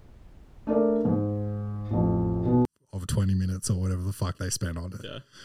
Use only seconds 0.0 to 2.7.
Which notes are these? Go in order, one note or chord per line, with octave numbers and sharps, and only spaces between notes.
A3 D4 A#4 D5
G#2
A1 F2
B2